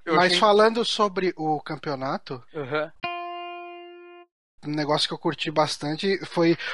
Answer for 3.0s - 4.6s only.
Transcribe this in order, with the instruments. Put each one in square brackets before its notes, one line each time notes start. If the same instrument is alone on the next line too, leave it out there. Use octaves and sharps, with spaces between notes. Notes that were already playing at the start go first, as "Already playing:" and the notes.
[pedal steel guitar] F4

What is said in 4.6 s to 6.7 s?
um negócio que eu curti bastante foi